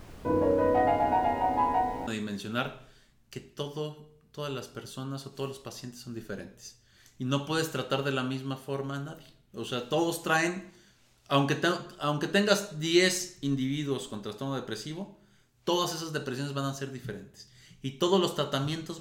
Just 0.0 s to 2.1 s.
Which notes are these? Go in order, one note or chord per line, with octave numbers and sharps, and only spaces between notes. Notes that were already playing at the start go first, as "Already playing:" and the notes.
F#2 D#3 A#3 C#4 F4 B4
A#4 C#5
B4 D#5
D#5 F#5
F5 G#5
F5 G#5
F#5 A#5
F5 G#5
F#5 A#5
G#5 B5
F#5 A#5